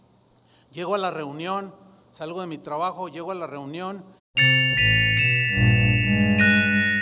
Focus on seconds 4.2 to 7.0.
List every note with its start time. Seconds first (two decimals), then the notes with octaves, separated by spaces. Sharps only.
4.37 C3 A6 C#7 F7
4.77 A1 B6 D#7 F7
5.17 B2 C#7 E7
5.52 A#1 G2
6.01 G2 G#3
6.39 F#6 A#6 D#7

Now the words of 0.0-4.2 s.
Llego a la reunión, salgo de mi trabajo, llego a la reunión.